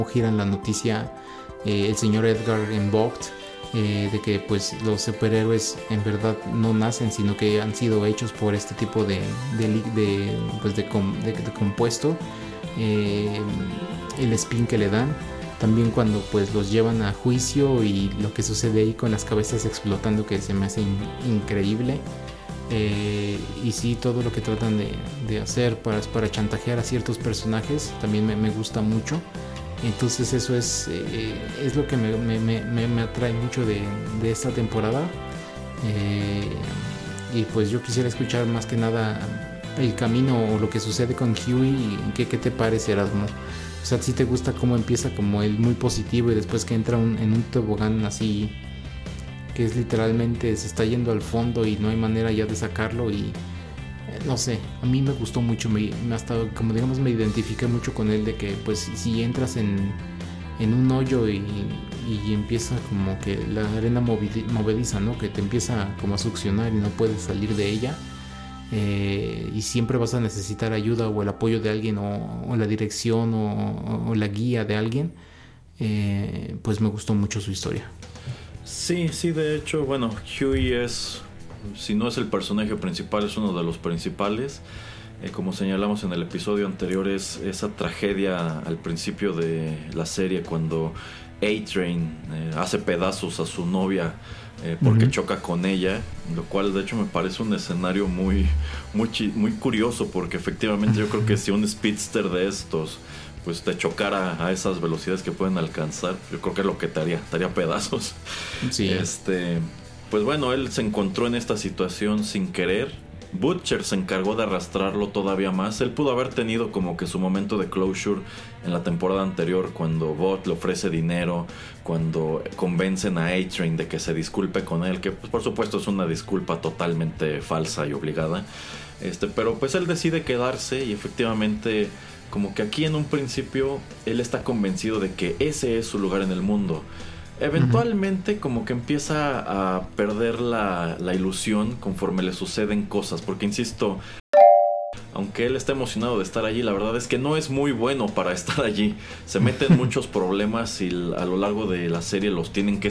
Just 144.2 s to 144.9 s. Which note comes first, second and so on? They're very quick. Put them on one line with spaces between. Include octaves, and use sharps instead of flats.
D5 G5 F5